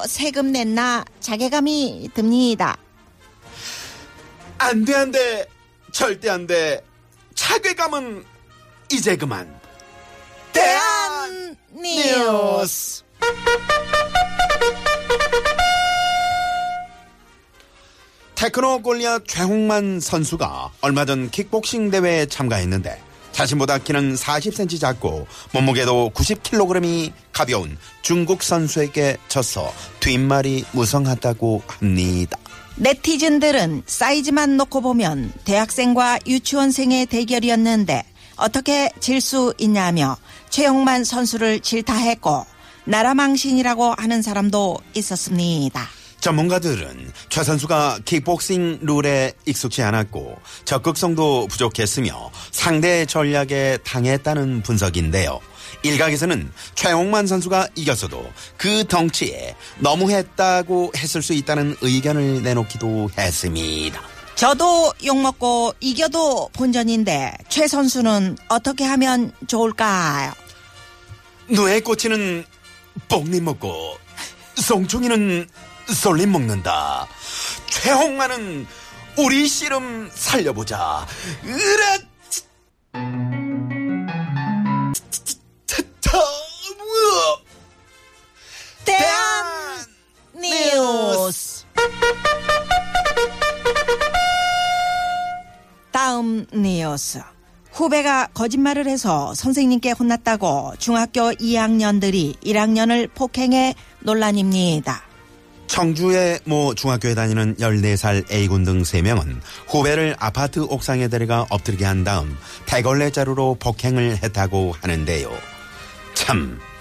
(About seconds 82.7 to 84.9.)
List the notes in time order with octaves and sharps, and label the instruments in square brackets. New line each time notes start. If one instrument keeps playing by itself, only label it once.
[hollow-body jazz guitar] B2 A5
B2
C#4
B2
C#4
F#3
E3 G#5
C#3
A5
G#3
C#3 B5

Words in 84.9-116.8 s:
차차 대한 뉴스. 다음 뉴스. 후배가 거짓말을 해서 선생님께 혼났다고 중학교 2학년들이 1학년을 폭행해 논란입니다. 청주의 모 중학교에 다니는 14살 A군 등 3명은 후배를 아파트 옥상에 데려가 엎드리게 한 다음 대걸레 자루로 폭행을 했다고 하는데요. 참,